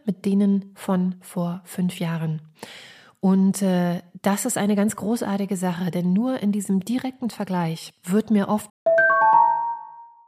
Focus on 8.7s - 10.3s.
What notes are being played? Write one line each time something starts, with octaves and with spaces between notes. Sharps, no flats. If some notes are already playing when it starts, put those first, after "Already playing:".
E5
G6
C#6
A5
A#5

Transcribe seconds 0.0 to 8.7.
mit denen von vor fünf Jahren. Und äh, das ist eine ganz großartige Sache, denn nur in diesem direkten Vergleich wird mir oft